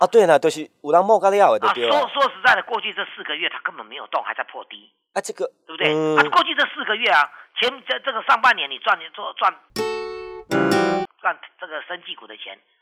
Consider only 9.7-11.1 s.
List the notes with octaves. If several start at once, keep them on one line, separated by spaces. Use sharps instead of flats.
F#4 A4
C#3 E3 F3 G3
F#4 G4